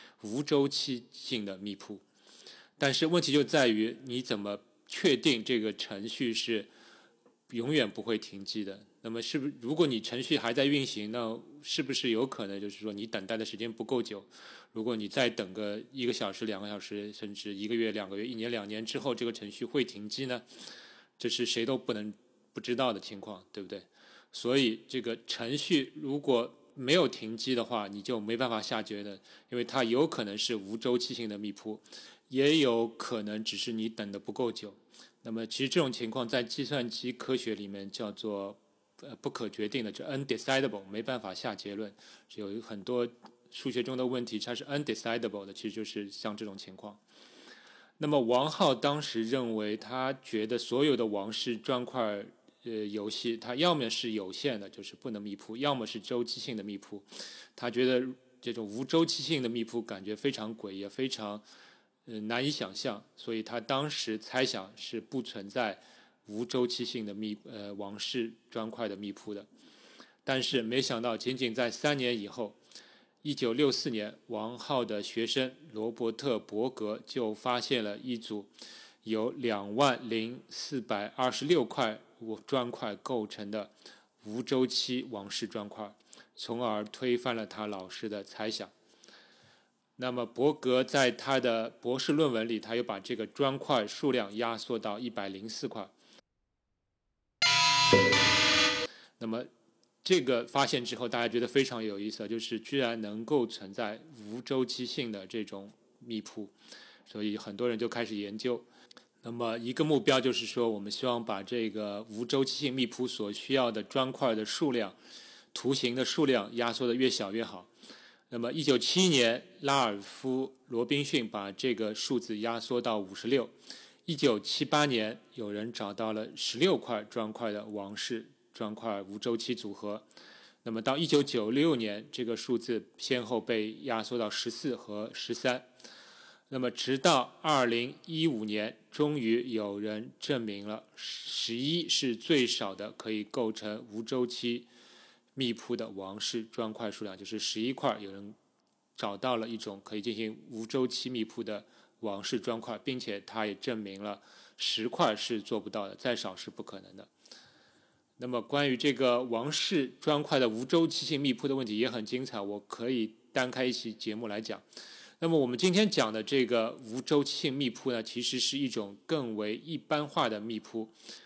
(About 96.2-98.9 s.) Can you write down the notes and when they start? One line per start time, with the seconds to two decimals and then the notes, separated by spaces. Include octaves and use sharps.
97.43 F5 B5
97.93 B4
98.13 D4 D#4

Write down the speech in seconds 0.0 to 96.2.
无周期性的密铺。但是问题就在于，你怎么确定这个程序是永远不会停机的？那么是不是，如果你程序还在运行，那是不是有可能就是说你等待的时间不够久？如果你再等个一个小时、两个小时，甚至一个月、两个月、一年、两年之后，这个程序会停机呢？这是谁都不能不知道的情况，对不对？所以这个程序如果没有停机的话，你就没办法下决的，因为它有可能是无周期性的密铺，也有可能只是你等的不够久。那么其实这种情况在计算机科学里面叫做。呃，不可决定的，就 undecidable，没办法下结论。有很多 数学中的问题，它是 undecidable 的，其实就是像这种情况。那么王浩当时认为，他觉得所有的王室砖块呃游戏，它要么是有限的，就是不能密铺；要么是周期性的密铺。他觉得这种无周期性的密铺感觉非常诡异，非常呃难以想象，所以他当时猜想是不存在无周期性的密呃王室砖块的密铺的。但是没想到，仅仅在三年以后，一九六四年，王浩的学生罗伯特·伯格就发现了一组由两万零四百二十六块砖块构成的无周期王室砖块。从而推翻了他老师的猜想。那么，伯格在他的博士论文里，他又把这个砖块数量压缩到一百零四块。